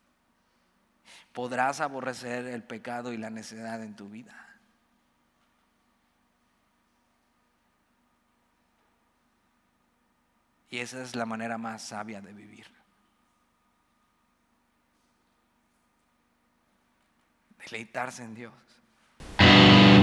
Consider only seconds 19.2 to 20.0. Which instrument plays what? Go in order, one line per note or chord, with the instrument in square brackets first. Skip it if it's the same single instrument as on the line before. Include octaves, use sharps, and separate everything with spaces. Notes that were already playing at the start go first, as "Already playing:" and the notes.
[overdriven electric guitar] G2 B2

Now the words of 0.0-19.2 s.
podrás aborrecer el pecado y la necedad en tu vida. Y esa es la manera más sabia de vivir. Deleitarse en Dios